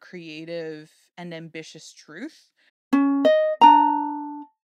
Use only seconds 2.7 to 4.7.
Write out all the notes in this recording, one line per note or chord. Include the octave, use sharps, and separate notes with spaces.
C#4
D#5
D4 A#5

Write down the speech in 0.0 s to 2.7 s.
creative and ambitious truth.